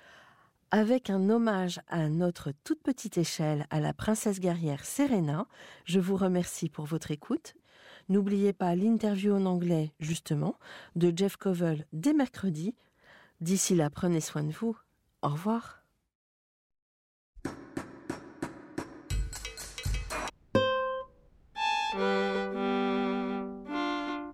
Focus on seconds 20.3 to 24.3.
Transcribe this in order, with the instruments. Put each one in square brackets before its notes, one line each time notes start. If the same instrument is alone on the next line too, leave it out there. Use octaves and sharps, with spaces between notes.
[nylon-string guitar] C5
[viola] G#5 A5
G3 B4
G3 B3
D4 F4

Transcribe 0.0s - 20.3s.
Avec un hommage à notre toute petite échelle à la princesse guerrière Serena, je vous remercie pour votre écoute. N'oubliez pas l'interview en anglais, justement, de Jeff Covell dès mercredi. D'ici là, prenez soin de vous. Au revoir.